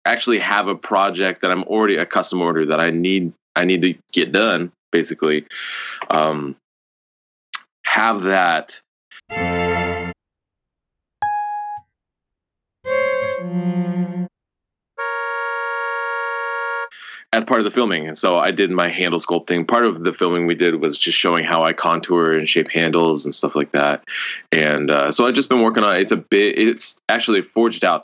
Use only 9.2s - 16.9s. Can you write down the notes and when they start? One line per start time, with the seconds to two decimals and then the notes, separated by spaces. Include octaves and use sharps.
9.31 F2 A4 F5
11.22 G#5
12.86 C5 C#5
13.40 F3 F#3
14.98 A#4 C#5